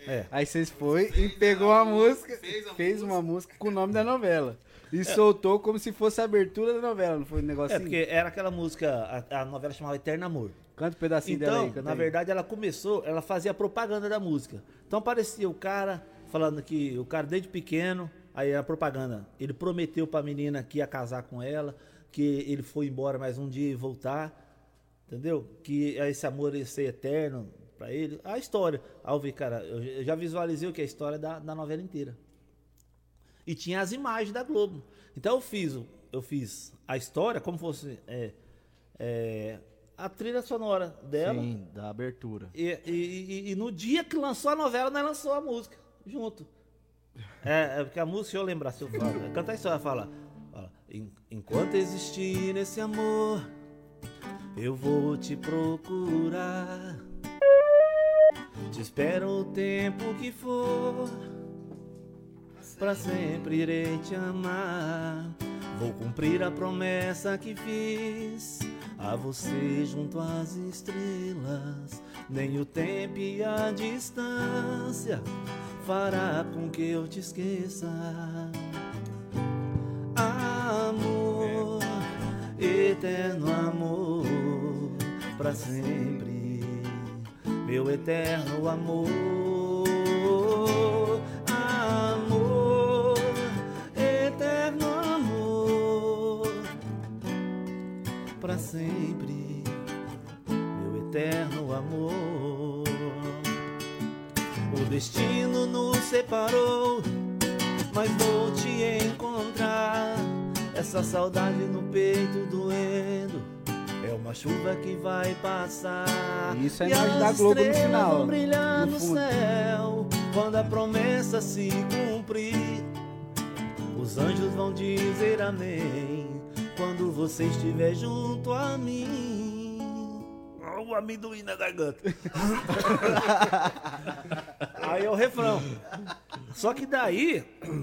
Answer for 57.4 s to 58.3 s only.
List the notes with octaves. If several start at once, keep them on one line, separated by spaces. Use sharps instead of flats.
C#5
D5
D#5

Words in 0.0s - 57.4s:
É. Aí vocês foi e pegou a música, fez, uma música com o nome da novela. E soltou como se fosse a abertura da novela, não foi um negócio É, porque era aquela música, a, a novela chamava Eterno Amor. Canta um pedacinho dela Então, aí, canta na aí. verdade, ela começou, ela fazia propaganda da música. Então aparecia o cara falando que o cara desde pequeno, aí era propaganda. Ele prometeu pra menina que ia casar com ela, que ele foi embora mais um dia e voltar. Entendeu? Que esse amor ia ser eterno pra ele. A história. Aí eu vi, cara, eu eu já visualizei o que é a história da, da novela inteira. E tinha as imagens da Globo. Então eu fiz, eu fiz a história como fosse é, é, a trilha sonora dela. Sim, da abertura. E, e- e- e no dia que lançou a novela, nós lançou a música junto. É, é porque a música, deixa eu lembrar, se eu falo. é, Canta a história, fala. fala, "En- Enquanto existir nesse amor, eu vou te procurar.